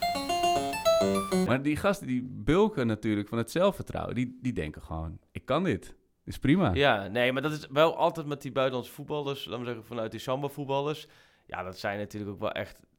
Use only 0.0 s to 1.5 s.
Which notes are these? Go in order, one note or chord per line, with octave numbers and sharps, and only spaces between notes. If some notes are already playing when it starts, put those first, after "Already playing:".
F5
C#4
F4
F4
C#3
A5
E5
G2
D6
F#3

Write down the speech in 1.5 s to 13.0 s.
Maar die gasten die bulken natuurlijk van het zelfvertrouwen. Die, die denken gewoon, ik kan dit. Is prima. ja, nee, maar dat is wel altijd met die buitenlandse voetballers, laten we zeggen vanuit die samba-voetballers. Ja, dat zijn natuurlijk ook wel echt...